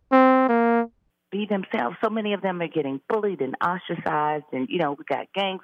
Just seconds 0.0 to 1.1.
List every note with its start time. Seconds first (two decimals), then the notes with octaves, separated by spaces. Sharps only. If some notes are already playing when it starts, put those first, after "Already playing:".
0.12 C4
0.48 A#3